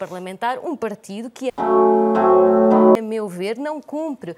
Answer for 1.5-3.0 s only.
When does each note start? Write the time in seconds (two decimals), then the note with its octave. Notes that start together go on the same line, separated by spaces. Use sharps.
1.58 C#3 F#3 A3
2.15 A2 F#3 A3 C4
2.71 D#3 F#3 B3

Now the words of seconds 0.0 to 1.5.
parlamentar um partido que,